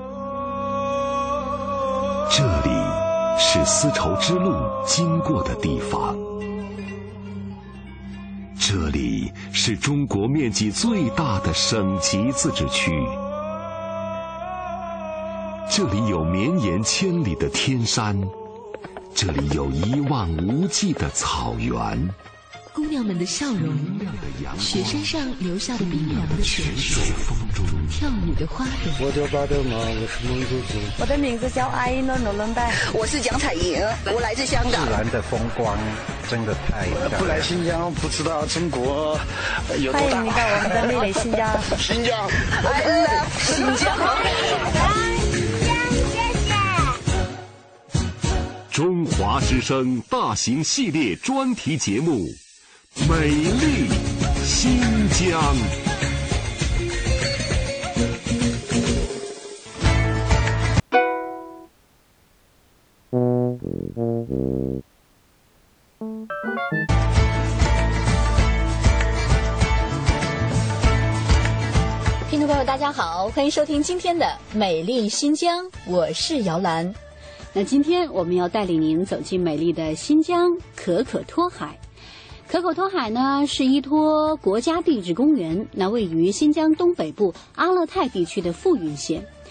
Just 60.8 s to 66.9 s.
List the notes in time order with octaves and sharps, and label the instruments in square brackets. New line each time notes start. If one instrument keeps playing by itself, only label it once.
[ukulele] E4 F#4 B4 F#5
[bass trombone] B2
F1
A#2
C2
[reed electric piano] A3
D5 E6 G6
[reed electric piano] A3 A#3 G4 [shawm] B4
[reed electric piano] C#5 C#6 F6 [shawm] F5
[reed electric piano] D#3 E3 G#3 [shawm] A5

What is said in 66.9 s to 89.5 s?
听众朋友，大家好，欢迎收听今天的《美丽新疆》，我是姚兰。那今天我们要带领您走进美丽的新疆可可托海。可可托海呢是依托国家地质公园，那位于新疆东北部阿勒泰地区的富蕴县。